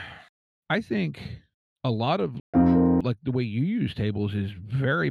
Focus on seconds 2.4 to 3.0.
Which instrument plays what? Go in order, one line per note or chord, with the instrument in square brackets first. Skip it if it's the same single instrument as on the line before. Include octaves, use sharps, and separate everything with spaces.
[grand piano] F2 F3 C4 D#4 F5
A#4